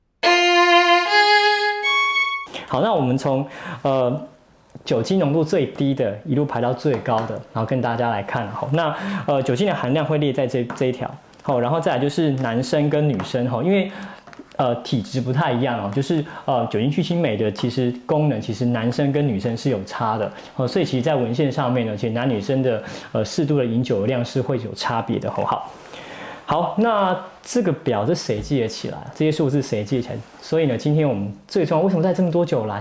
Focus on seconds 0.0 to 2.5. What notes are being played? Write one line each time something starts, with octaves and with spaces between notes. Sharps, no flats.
F4
G#4
C#6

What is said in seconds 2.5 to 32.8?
好，那我们从呃酒精浓度最低的一路排到最高的，然后跟大家来看。好，那呃酒精的含量会列在这这一条。好，然后再来就是男生跟女生哈，因为。呃，体质不太一样哦，就是呃，酒精去氢酶的其实功能，其实男生跟女生是有差的哦，所以其实，在文献上面呢，其实男女生的呃适度的饮酒量是会有差别的。好，好，那这个表是谁记得起来？这些数字谁记起来？所以呢，今天我们最重要，为什么带这么多酒来？